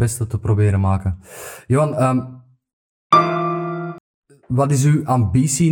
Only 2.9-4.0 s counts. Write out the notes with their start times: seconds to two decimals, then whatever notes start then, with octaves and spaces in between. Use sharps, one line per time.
3.12 E3 F4 E5 D6